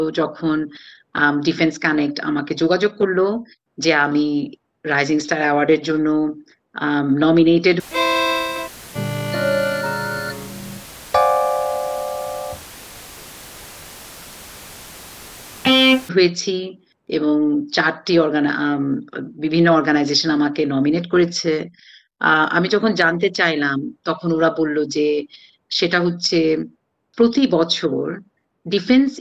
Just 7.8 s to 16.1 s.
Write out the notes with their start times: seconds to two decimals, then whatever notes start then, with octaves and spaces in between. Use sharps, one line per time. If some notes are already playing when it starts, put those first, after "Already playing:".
7.92 E4 C5
8.95 A#2 D3 G3 D4
9.33 C#4 F4 D5 D#5 F6 F#6
9.83 C#3 A#5 E6
11.14 C5 D5 F5 F#5 G#5 D6
15.67 C4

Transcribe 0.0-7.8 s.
যখন ডিফেন্স কানেক্ট আমাকে যোগাযোগ করল যে আমি রাইজিং স্টার অ্যাওয়ার্ডের জন্য নমিনেটেড